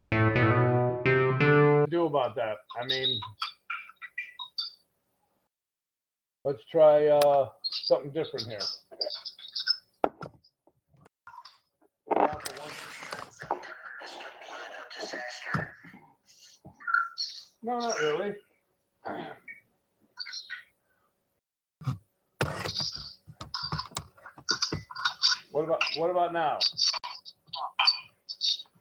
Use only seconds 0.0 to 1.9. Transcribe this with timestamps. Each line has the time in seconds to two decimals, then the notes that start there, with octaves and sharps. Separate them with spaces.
0.12 A2
0.35 B2
0.43 A2
0.50 B2
1.06 C3
1.40 D3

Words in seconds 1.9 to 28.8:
do about that. I mean, let's try uh something different here. No, not really. What about what about now?